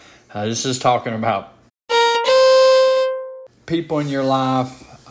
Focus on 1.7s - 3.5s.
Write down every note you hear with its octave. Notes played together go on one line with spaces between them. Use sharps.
A#4
C5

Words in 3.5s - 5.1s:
people in your life.